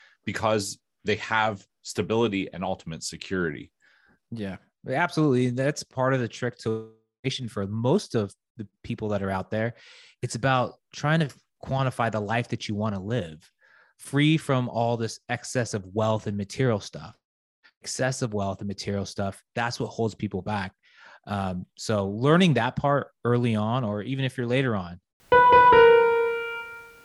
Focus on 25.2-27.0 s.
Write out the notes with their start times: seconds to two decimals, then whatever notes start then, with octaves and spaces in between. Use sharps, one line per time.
25.32 B4
25.52 B4
25.72 A#4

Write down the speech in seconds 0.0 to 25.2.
because they have stability and ultimate security. Yeah, absolutely. That's part of the trick to for most of the people that are out there. It's about trying to quantify the life that you want to live, free from all this excess of wealth and material stuff. Excessive wealth and material stuff, that's what holds people back. Um, so, learning that part early on, or even if you're later on,